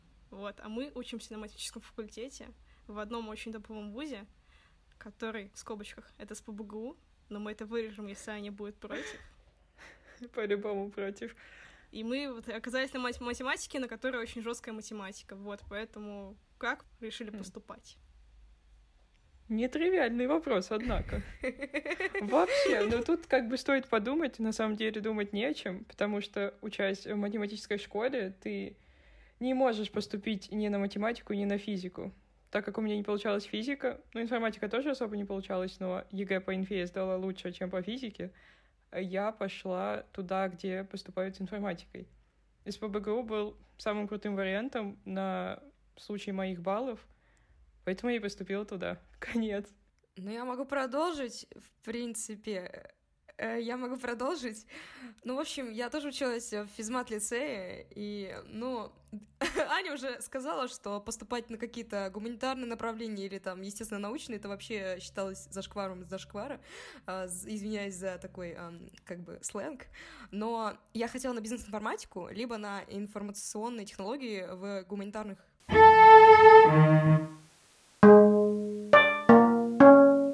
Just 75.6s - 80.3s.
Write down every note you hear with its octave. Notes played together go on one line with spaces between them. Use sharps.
A4
D#3
G#3
D5
A#3
C#4